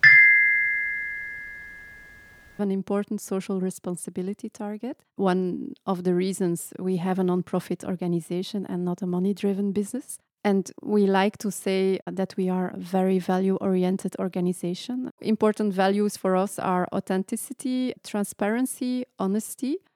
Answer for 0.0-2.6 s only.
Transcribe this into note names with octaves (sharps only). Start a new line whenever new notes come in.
G#6 A6 B6 C7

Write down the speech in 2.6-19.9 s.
an important social responsibility target. One of the reasons we have a non-profit organization and not a money-driven business. And we like to say that we are a very value oriented organization. Important values for us are authenticity, transparency, honesty.